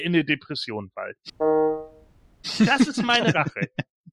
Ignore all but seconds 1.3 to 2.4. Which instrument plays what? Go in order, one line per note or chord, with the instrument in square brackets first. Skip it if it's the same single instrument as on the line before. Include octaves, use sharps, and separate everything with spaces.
[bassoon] D#3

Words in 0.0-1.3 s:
in eine Depression fallt.